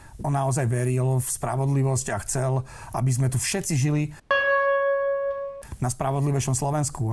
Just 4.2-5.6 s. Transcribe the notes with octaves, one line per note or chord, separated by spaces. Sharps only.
C#5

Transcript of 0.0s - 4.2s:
on naozaj veril v spravodlivosť a chcel, aby sme tu všetci žili